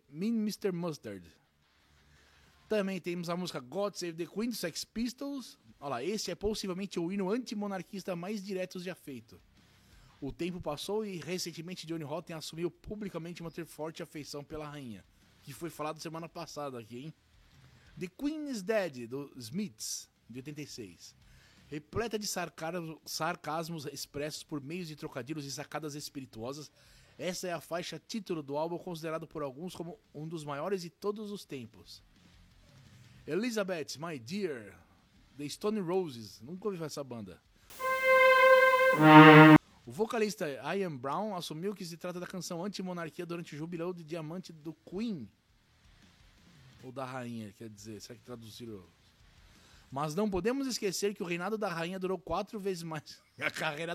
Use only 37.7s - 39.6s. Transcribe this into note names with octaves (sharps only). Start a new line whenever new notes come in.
C5
D#3